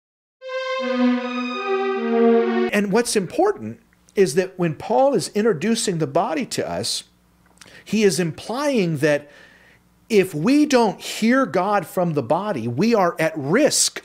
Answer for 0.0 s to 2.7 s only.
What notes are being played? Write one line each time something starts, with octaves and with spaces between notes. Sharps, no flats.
C5
B3
D#6
G4
A#3
F#4